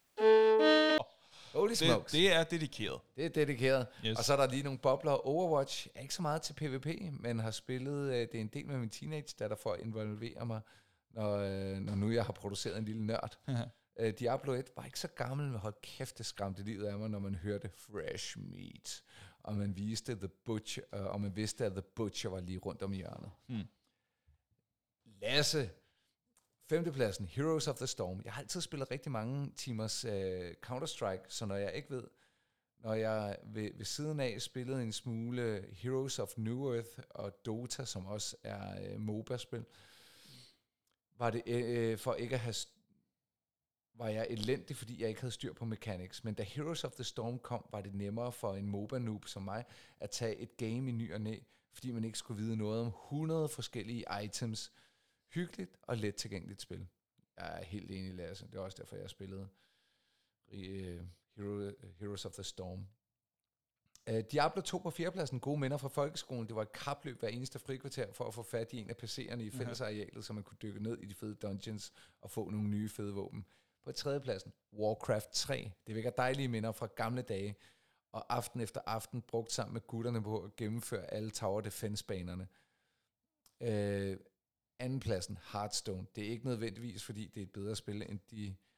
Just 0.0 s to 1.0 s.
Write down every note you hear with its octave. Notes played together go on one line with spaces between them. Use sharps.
A3
D#4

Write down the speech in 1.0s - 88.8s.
Holy Det, smokes. det er dedikeret. Det er dedikeret. Yes. Og så er der lige nogle bobler. Overwatch er ikke så meget til PvP, men har spillet, øh, det er en del med min teenage datter for at involvere mig, når, øh, når nu jeg har produceret en lille nørd. Øh, Diablo 1 var ikke så gammel, men hold kæft, det skræmte livet af mig, når man hørte Fresh Meat, og man viste The Butcher, øh, og man vidste, at The Butcher var lige rundt om hjørnet. Hmm. Lasse, femtepladsen, Heroes of the Storm. Jeg har altid spillet rigtig mange timers øh, Counter-Strike, så når jeg ikke ved, når jeg ved, ved siden af spillede en smule Heroes of New Earth og Dota, som også er øh, MOBA-spil, var det øh, øh, for ikke at have var jeg elendig, fordi jeg ikke havde styr på mechanics. Men da Heroes of the Storm kom, var det nemmere for en MOBA-noob som mig at tage et game i ny og næ, fordi man ikke skulle vide noget om 100 forskellige items. Hyggeligt og let tilgængeligt spil. Jeg er helt enig, Lasse. Det er også derfor, jeg spillede øh, Hero, øh, Heroes of the Storm. Uh, Diablo 2 på fjerdepladsen, gode minder fra folkeskolen. Det var et kapløb hver eneste frikvarter for at få fat i en af PC'erne i fællesarealet, så man kunne dykke ned i de fede dungeons og få nogle nye fede våben. På tredjepladsen, Warcraft 3. Det vækker dejlige minder fra gamle dage, og aften efter aften brugt sammen med gutterne på at gennemføre alle Tower Defense-banerne. Uh, andenpladsen, Hearthstone. Det er ikke nødvendigvis, fordi det er et bedre spil end de